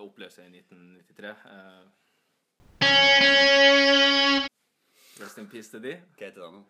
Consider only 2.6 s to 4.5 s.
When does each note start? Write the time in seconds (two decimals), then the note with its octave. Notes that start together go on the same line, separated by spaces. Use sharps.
2.82 C#4
3.21 C#4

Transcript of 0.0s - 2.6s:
opplevde seg i 1993. Eh,